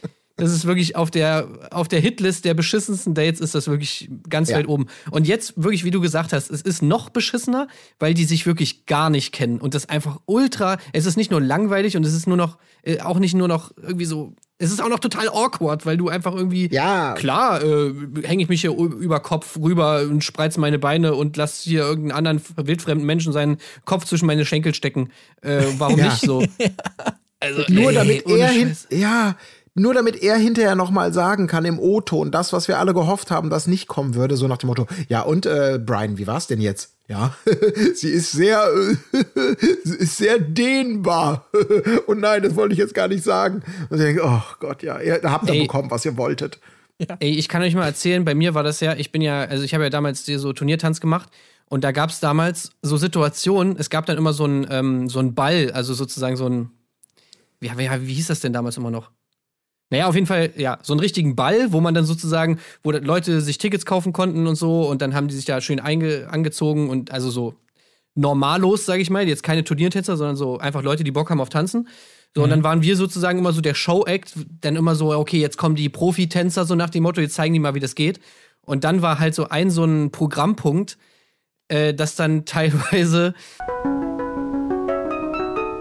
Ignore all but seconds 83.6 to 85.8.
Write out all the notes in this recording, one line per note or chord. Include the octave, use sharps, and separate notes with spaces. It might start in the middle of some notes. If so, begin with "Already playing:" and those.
Already playing: F#5
B4
C#4
E4
B4
C#4
C#4
F#4
C#5 E5
D#4
D#6
D#4
E6
F#4
A4 D#6